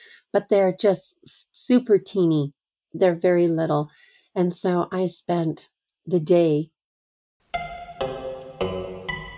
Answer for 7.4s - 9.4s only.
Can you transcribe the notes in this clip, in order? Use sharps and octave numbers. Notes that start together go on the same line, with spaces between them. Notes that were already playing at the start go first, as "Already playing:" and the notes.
F5
C3
F#2
B5